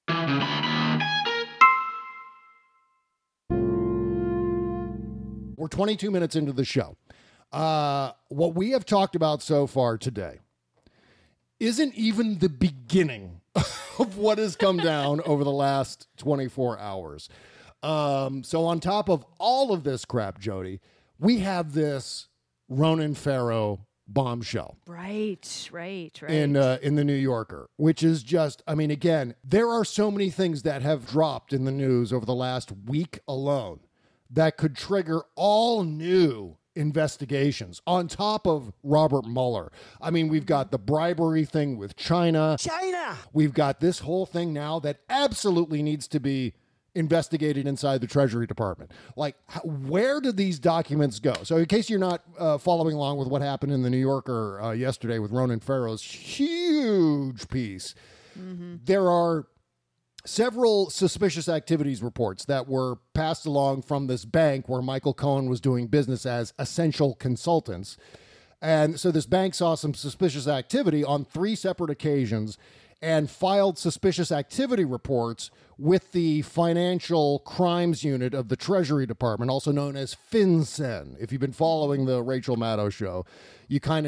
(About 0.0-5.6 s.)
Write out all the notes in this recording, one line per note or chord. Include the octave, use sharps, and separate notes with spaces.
E3
C#3
D2 B5
D#2 B5
G#5
A#4
C6 E6 C7 E7
C2 A2 F4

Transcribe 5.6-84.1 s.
we're 22 minutes into the show. Uh, what we have talked about so far today isn't even the beginning of what has come down over the last 24 hours. Um, so, on top of all of this crap, Jody, we have this Ronan Farrow bombshell Right, right, right. in uh, in the New Yorker, which is just I mean again, there are so many things that have dropped in the news over the last week alone that could trigger all new investigations on top of Robert Mueller. I mean, we've got the bribery thing with China. China! We've got this whole thing now that absolutely needs to be investigated inside the Treasury Department. Like, where did these documents go? So, in case you're not uh, following along with what happened in the New Yorker uh, yesterday with Ronan Farrow's huge piece, there are several suspicious activities reports that were passed along from this bank where Michael Cohen was doing business as essential consultants. And so this bank saw some suspicious activity on three separate occasions and filed suspicious activity reports with the Financial Crimes Unit of the Treasury Department, also known as FinCEN. If you've been following the Rachel Maddow show, you kind